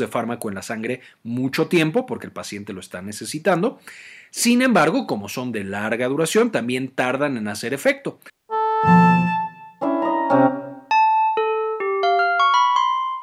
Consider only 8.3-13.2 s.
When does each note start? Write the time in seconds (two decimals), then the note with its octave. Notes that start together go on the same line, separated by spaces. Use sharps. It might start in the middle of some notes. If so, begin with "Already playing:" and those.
8.51 A4
8.83 D#2 B2 F3 A5
9.81 C#4 D4 E4 E5
10.02 D#5 A#5
10.30 C3 C#4
10.91 A5
11.37 A4
11.80 G4
12.03 F5
12.19 F6
12.40 C#6
12.54 B5
12.76 C6